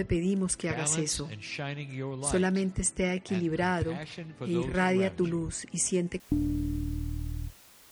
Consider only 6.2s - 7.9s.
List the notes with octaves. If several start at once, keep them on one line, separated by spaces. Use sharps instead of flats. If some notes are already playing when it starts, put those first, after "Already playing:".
D#1 D4